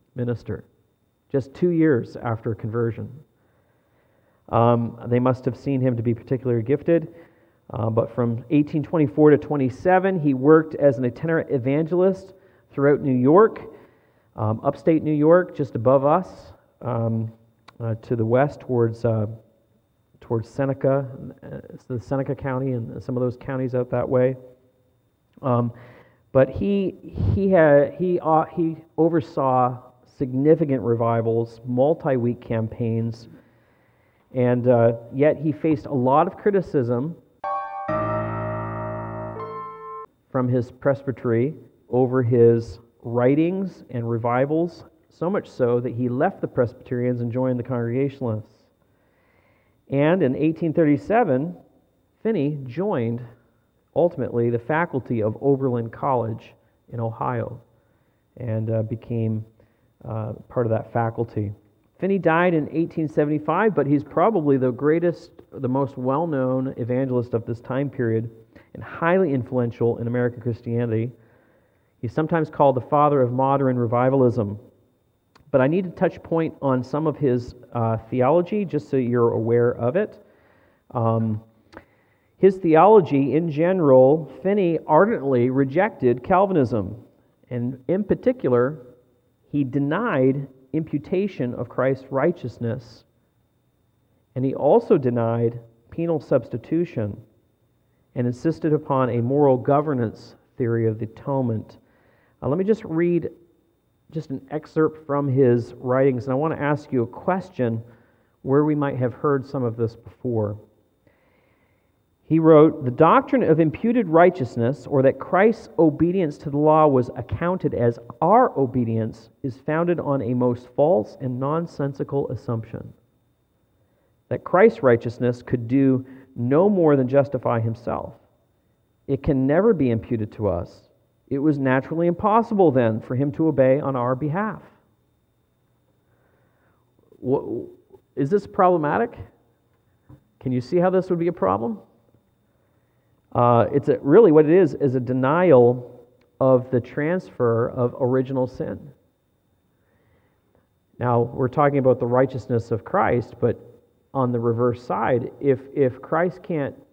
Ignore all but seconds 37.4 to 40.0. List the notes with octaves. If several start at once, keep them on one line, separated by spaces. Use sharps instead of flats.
D5 G5 A5 C#6
A1 D#4 D#5 D6 E6 A#6
A4 C6